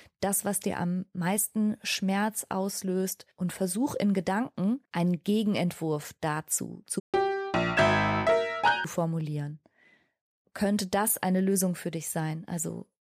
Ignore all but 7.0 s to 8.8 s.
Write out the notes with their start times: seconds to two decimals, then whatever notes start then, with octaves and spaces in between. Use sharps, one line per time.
7.14 G4
7.54 A#1
7.77 G#1 E5 G6 G#6 E7
8.27 A#4 E5
8.64 G#5 A#5 F#6 G6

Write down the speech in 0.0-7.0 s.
das, was dir am meisten Schmerz auslöst und versuch in Gedanken einen Gegenentwurf dazu zu